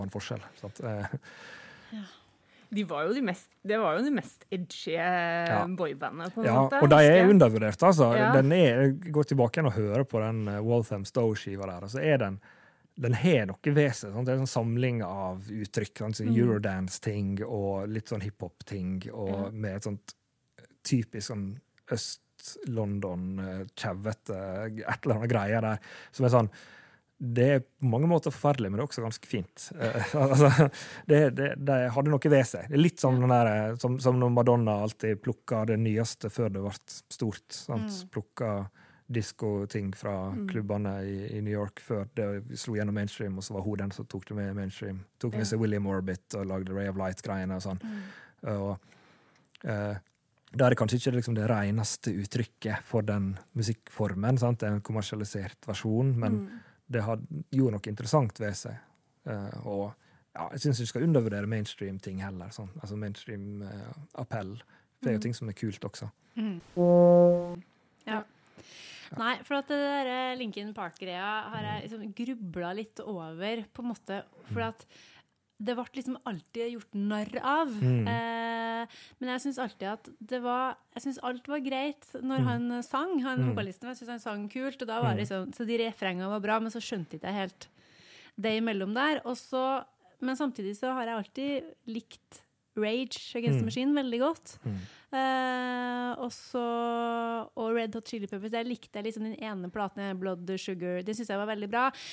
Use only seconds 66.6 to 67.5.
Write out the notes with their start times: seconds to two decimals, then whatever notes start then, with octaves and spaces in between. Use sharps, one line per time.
66.77 F3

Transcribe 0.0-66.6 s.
var en forskjell. Sant? De var jo de mest, det var jo de mest edgy Ja. boybandene, på en Ja, måte. og de er undervurdert, altså. Ja. Den er, jeg går tilbake igjen og hører på den Waltham Stowe-skiva der, og så er den den har noe ved seg. Sant? Det er en sånn samling av uttrykk. Sant? Mm. Eurodance-ting og litt sånn hiphop-ting, og med et sånt typisk sånn Øst-London, eh, et eller annet greier der, som er sånn det er på mange måter forferdelig, men det er også ganske fint. Eh, altså, det, det, det hadde noe ved seg. Det er litt som, den der, eh, som, som når Madonna alltid plukka det nyeste før det ble stort. Sant? Plukka diskoting fra klubbene i, i New York før det slo gjennom mainstream, og så var hun den som tok det med mainstream. Tok med seg William Orbit og lagde Ray of Light-greiene og sånn. Og, uh, da er det kanskje ikke liksom det reneste uttrykket for den musikkformen. Sant? Det er en kommersialisert versjon, men det har, gjorde noe interessant ved seg. Uh, og ja, jeg syns ikke skal undervurdere mainstream-ting heller. Sånn. Altså mainstream-appell. det er jo ting som er kult også.